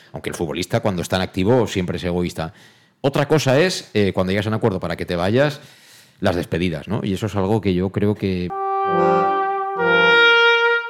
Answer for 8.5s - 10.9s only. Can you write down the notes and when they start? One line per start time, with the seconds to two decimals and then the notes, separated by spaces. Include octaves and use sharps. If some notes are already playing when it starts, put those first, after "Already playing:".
Already playing: G4
8.87 G2 F3
9.77 G2 F3 A#4